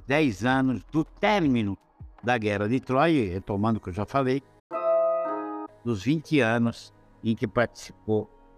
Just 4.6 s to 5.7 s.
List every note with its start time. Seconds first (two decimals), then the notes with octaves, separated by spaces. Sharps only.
4.71 F3 E5 D#6
5.25 D#4 G#4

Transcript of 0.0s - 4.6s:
10 anos do término da Guerra de Troia, retomando o que eu já falei,